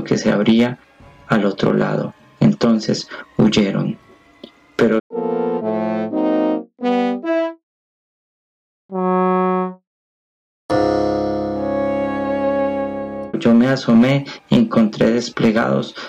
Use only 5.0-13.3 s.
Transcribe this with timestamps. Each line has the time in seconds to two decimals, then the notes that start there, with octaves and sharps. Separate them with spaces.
5.12 F3 A#3 B3 A4 A#4
5.61 A2 F3 A3
6.12 F#3 A#3 C4 D#4
6.82 G3 B3
7.24 E4
8.92 F#3
10.70 C#2 G#2
11.58 C#4 C#5